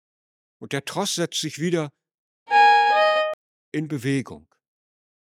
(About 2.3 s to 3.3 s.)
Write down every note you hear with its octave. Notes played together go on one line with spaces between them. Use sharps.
A#4 G#5
D#5